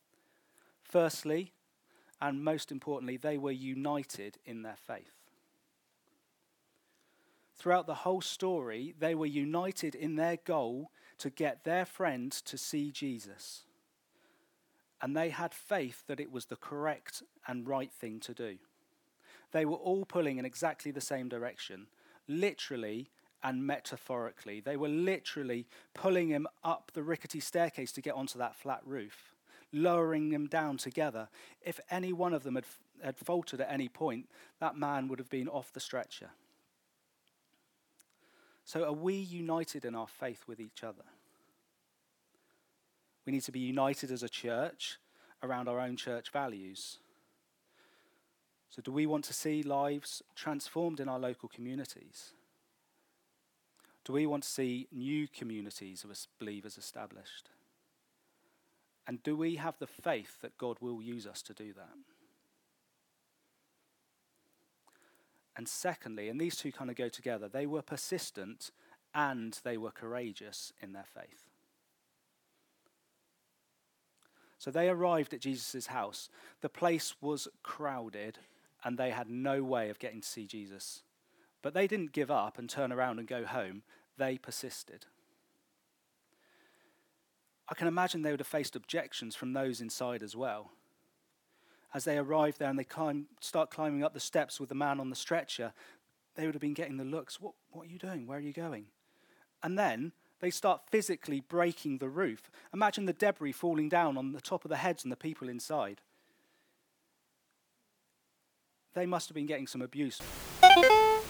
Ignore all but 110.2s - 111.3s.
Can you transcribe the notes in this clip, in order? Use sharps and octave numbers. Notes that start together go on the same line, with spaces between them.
F#5
G5
F4
C5
A4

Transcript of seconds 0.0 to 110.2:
Firstly, and most importantly, they were united in their faith. Throughout the whole story, they were united in their goal to get their friend to see Jesus. And they had faith that it was the correct and right thing to do. They were all pulling in exactly the same direction, literally and metaphorically. They were literally pulling him up the rickety staircase to get onto that flat roof, lowering him down together. If any one of them had, had faltered at any point, that man would have been off the stretcher. So, are we united in our faith with each other? We need to be united as a church around our own church values. So, do we want to see lives transformed in our local communities? Do we want to see new communities of believers established? And do we have the faith that God will use us to do that? And secondly, and these two kind of go together, they were persistent and they were courageous in their faith. So they arrived at Jesus' house. The place was crowded and they had no way of getting to see Jesus. But they didn't give up and turn around and go home, they persisted. I can imagine they would have faced objections from those inside as well as they arrive there and they climb, start climbing up the steps with the man on the stretcher, they would have been getting the looks what, what are you doing? Where are you going? And then they start physically breaking the roof. Imagine the debris falling down on the top of the heads and the people inside. They must have been getting some abuse